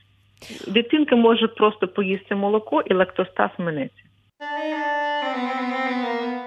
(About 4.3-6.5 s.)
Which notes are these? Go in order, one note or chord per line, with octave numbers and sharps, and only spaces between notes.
D4
D#4
D4
C4
B3
C4
B3
C4
B3
A#3
B3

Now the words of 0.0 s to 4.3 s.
Дитинка може просто поїсти молоко і лактостаз минеться.